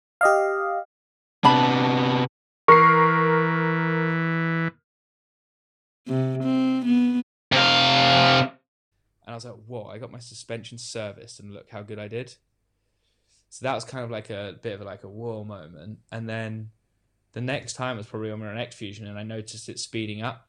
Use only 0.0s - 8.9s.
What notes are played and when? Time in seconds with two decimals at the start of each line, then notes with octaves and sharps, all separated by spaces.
0.21 G4 D#5 F5
1.44 C3 B3 D4 A5 B5
2.68 E3 A#4 C#6 C7
6.07 C3
6.44 C4
6.85 B3
7.52 C3 F5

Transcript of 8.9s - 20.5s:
And I was like, "Whoa!" I got my suspension serviced, and look how good I did. So that was kind of like a bit of like a whoa moment, and then the next time was probably on my X Fusion, and I noticed it speeding up.